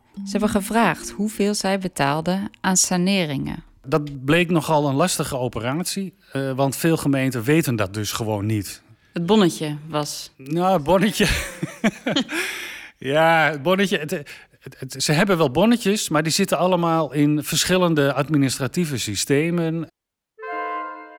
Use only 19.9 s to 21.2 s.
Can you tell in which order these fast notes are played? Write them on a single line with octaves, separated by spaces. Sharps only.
A4 C5 F5 D#4 B4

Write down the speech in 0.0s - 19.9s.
Ze hebben gevraagd hoeveel zij betaalden aan saneringen. Dat bleek nogal een lastige operatie, uh, want veel gemeenten weten dat dus gewoon niet. Het bonnetje was. Nou, het bonnetje. ja, het bonnetje. Het, ze hebben wel bonnetjes, maar die zitten allemaal in verschillende administratieve systemen.